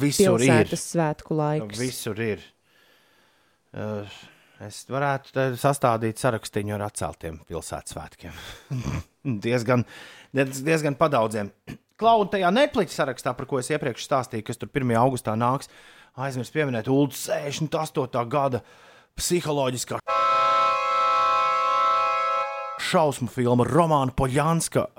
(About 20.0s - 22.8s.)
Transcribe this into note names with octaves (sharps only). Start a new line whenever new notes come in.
C5 C#5 E5 G#5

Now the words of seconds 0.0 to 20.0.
visur ir. pilsētas svētku laiks. Visur ir. Es varētu sastādīt sarakstu ar atceltiem pilsētas svētkiem. diezgan, diez- diezgan padaudziem. Klaudu tajā nepliķa sarakstā, par ko es iepriekš stāstīju, kas tur 1. augustā nāks, aizmirst pieminēt ULD 68. gada psiholoģiskā